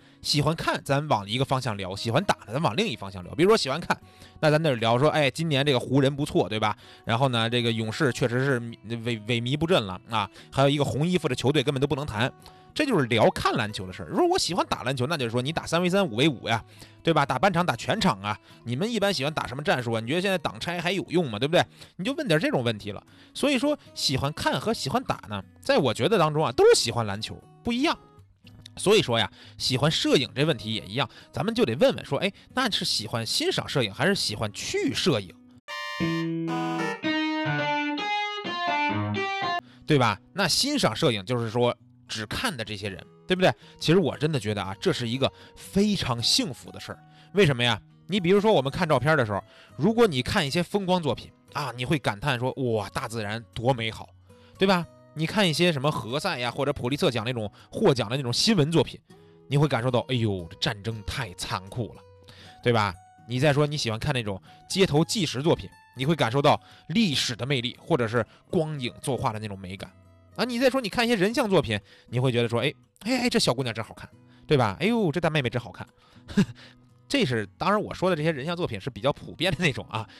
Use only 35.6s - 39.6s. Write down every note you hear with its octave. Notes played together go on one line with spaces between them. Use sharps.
D5 A#5 C6
E3
G#3 B3
G3 A4 A#4
D#4
D3
D4
G#4
F4
D4
G#2
G4
F4